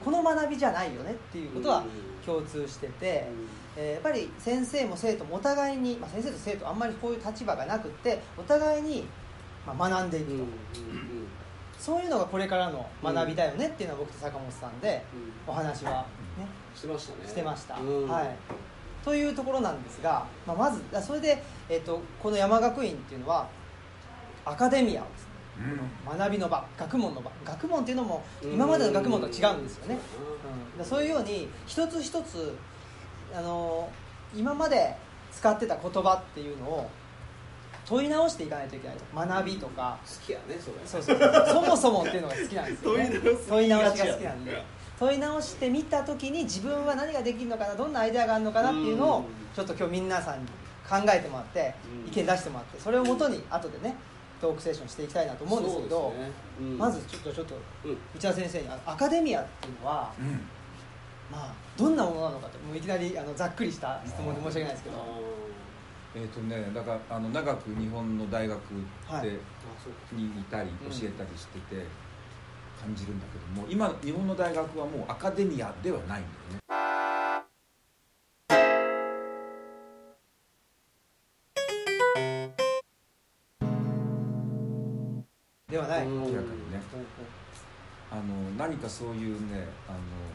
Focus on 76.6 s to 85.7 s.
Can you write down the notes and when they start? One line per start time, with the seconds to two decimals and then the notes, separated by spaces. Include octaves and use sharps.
76.70 D4 F4 G4 B4 E5 F#5
78.50 A#3 C#4 E4 G#4 C5 E5
81.57 C#5
81.69 G#4
81.87 G4
82.00 B4
82.15 C3
82.59 C4
83.61 B2 D3 G#3 A3